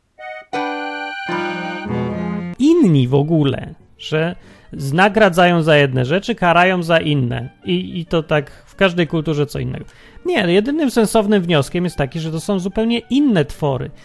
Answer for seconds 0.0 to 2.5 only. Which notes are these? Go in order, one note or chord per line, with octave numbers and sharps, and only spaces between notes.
D#5 F#5
D4 B4 F#5 G5 F#6
F3 G3 D#4 F4
F2 B2 G#3
F3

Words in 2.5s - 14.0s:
inni w ogóle, że nagradzają za jedne rzeczy, karają za inne. I, I to tak w każdej kulturze co innego. Nie, jedynym sensownym wnioskiem jest taki, że to są zupełnie inne twory.